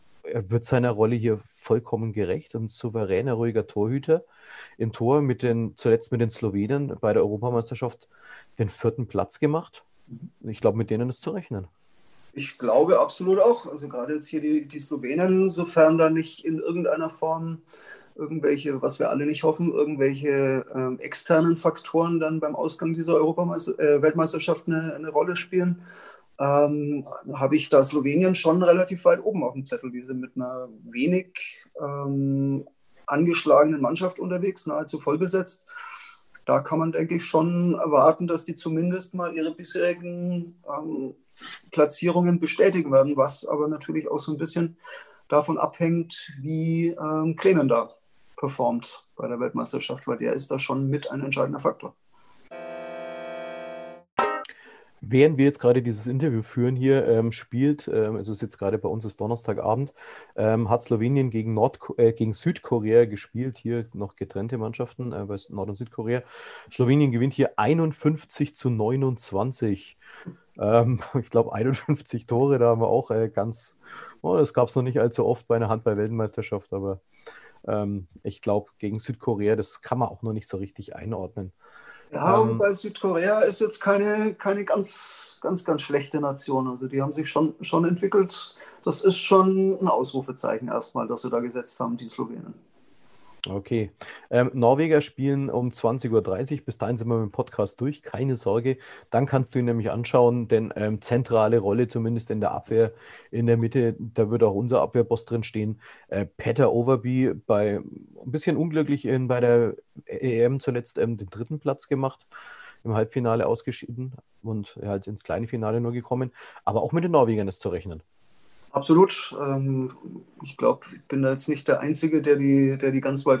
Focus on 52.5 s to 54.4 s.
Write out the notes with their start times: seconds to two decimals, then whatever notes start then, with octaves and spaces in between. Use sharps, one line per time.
52.51 E2 F3 E5
54.19 C4 D4 D#4 G#4 A#5 E6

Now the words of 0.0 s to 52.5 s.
er wird seiner Rolle hier vollkommen gerecht und souveräner, ruhiger Torhüter. Im Tor mit den, zuletzt mit den Slowenen bei der Europameisterschaft den vierten Platz gemacht. Ich glaube, mit denen ist zu rechnen. Ich glaube absolut auch. Also gerade jetzt hier die, die Slowenen, sofern da nicht in irgendeiner Form irgendwelche, was wir alle nicht hoffen, irgendwelche ähm, externen Faktoren dann beim Ausgang dieser Europameister äh, Weltmeisterschaft eine, eine, Rolle spielen, ähm, habe ich da Slowenien schon relativ weit oben auf dem Zettel. Die sind mit einer wenig ähm, angeschlagenen Mannschaft unterwegs, nahezu voll besetzt. Da kann man, denke ich, schon erwarten, dass die zumindest mal ihre bisherigen ähm, Platzierungen bestätigen werden, was aber natürlich auch so ein bisschen davon abhängt, wie ähm, Clement da performt bei der Weltmeisterschaft, weil der ist da schon mit ein entscheidender Faktor.